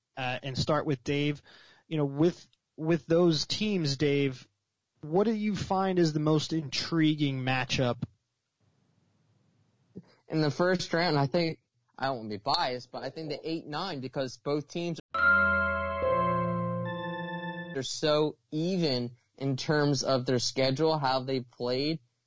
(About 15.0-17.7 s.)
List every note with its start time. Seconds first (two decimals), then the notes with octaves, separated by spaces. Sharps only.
15.14 E2 G3 C#5 E5 C6 E6 F6
16.02 A#2 F3 C5
16.85 E3 F3 A5 A6